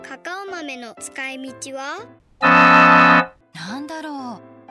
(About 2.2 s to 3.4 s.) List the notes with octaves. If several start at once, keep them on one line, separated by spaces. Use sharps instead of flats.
F3 B3 C#4 D#5 A5 E6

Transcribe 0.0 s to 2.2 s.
カカオ豆の使い道は？